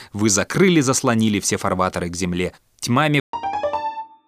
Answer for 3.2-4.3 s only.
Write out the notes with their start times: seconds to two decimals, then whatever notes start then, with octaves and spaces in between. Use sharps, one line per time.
3.33 A#5
3.43 G5
3.53 G#5
3.63 D5
3.73 A5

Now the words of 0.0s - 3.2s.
Вы закрыли, заслонили все фарватеры к земле. Тьмами